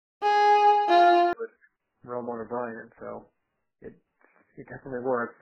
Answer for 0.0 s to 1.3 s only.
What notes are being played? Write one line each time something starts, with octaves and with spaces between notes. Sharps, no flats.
G#4
F4